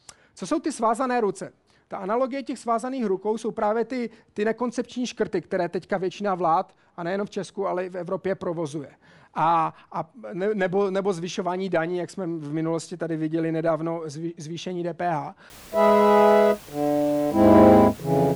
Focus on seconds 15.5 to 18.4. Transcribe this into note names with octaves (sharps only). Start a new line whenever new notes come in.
G#3 G#4 B4 E5
D3
D#2 G#2 G#3 C4 E4
F2 C#3 E3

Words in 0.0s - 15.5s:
Co jsou ty svázané ruce? Ta analogie těch svázaných rukou jsou právě ty, ty nekoncepční škrty, které teďka většina vlád, a nejenom v Česku, ale i v Evropě provozuje. A, a ne, nebo, nebo zvyšování daní, jak jsme v minulosti tady viděli nedávno, zvý, zvýšení DPH.